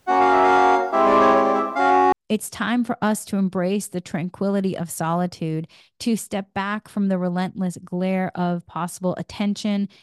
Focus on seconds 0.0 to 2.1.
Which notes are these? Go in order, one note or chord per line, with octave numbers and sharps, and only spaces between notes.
A#3 C#4 F#4 F#5
F5
E5
F5
G#3 C4 E4 G4 E5
D5
C#5
C#5
D5
E5
C#4 F#4 F5